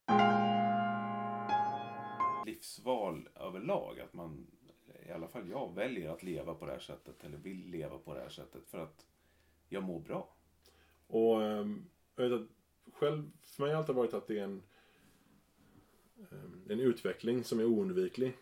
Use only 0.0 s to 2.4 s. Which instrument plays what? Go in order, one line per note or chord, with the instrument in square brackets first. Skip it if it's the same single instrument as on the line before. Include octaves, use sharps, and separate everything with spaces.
[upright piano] A#2 G#3 G5
F5
G5
G#5
C6